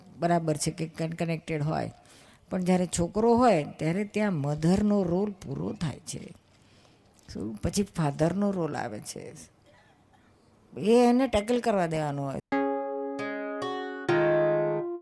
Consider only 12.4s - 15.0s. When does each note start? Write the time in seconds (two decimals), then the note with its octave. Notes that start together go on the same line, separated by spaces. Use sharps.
12.52 C#4 G#4
13.19 G#3
13.62 F#4
14.09 D#3 G#3 A3 F4